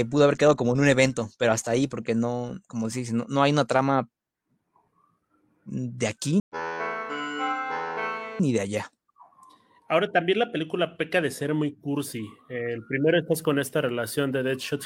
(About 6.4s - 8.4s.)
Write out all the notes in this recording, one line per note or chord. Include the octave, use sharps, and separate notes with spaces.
E2
A3
D3
C4
E2
A3